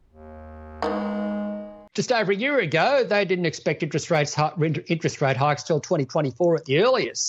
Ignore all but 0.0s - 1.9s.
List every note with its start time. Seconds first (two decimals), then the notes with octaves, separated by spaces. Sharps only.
0.08 D#2
0.82 D#3 F#3 G#3 B3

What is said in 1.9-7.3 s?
Just over a year ago, they didn't expect interest rates interest rate hikes till 2024 at the earliest.